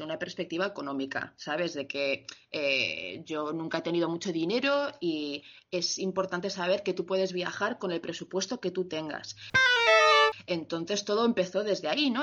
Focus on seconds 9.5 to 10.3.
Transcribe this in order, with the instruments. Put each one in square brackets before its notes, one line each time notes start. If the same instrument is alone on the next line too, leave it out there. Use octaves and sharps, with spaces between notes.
[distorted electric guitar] C5
B4
A#4
[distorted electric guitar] A4 [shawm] E5
[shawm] D#5
D5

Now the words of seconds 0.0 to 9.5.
una perspectiva económica, ¿sabes? De que eh, yo nunca he tenido mucho dinero y es importante saber que tú puedes viajar con el presupuesto que tú tengas.